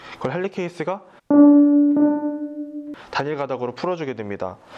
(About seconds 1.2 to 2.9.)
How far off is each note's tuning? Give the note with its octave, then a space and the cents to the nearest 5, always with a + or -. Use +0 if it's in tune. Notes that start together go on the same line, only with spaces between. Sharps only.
D4 -25
D4 +15